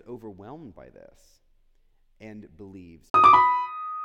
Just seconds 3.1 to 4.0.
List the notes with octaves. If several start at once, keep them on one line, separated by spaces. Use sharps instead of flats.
D#6
D6
B5